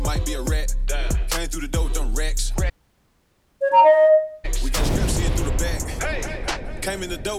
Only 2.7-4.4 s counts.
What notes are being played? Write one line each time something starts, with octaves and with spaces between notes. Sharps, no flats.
C#5
A#5
D#5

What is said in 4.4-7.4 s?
We got scraps in through the back. Came in the door